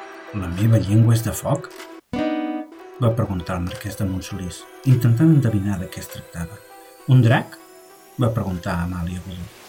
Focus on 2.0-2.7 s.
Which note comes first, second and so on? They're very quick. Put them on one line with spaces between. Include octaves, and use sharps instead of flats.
B3 D4 D#4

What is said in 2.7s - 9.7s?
Va preguntar el marquès de Montsolís, intentant endevinar de què es tractava. Un drac? Va preguntar Amàlia Godó.